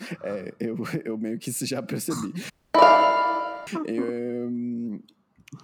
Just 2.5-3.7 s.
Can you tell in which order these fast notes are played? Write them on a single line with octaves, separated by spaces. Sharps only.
E4 D5 F5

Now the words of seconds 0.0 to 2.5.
é, eu, eu meio que já percebi.